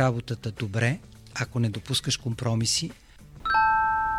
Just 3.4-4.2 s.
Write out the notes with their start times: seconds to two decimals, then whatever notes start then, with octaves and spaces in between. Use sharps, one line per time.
3.45 E6
3.50 G6
3.54 A5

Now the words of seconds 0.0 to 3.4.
работата добре, ако не допускаш компромиси,